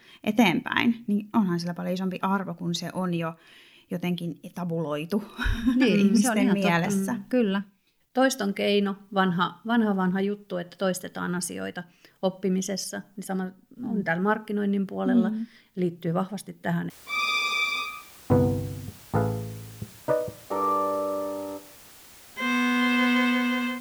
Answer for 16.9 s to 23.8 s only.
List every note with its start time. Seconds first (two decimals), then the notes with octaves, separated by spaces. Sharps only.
17.08 D6 D#6
18.30 G1 C2 B3 B4
19.14 A1 G#4 A4 B4 F5
20.08 D#4 B4 D5 D#5
20.50 G2 A4 A#4 D5
22.40 B3 C5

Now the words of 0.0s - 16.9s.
eteenpäin, niin onhan sillä paljon isompi arvo, kun se on jo jotenkin etabuloitu ihmisten mielessä. Mm, kyllä. Toiston keino, vanha, vanha vanha juttu, että toistetaan asioita oppimisessa, niin sama on täällä markkinoinnin puolella. Mm. Liittyy vahvasti tähän,